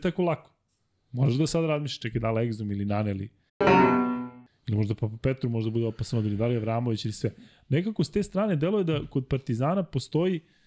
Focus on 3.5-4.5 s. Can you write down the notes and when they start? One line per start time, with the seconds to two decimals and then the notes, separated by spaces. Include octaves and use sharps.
3.61 G3
3.67 F#3
3.73 C3
3.80 B2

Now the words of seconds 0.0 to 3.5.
tako lako. Možeš da sad razmišljaš, čekaj, da li ili Naneli,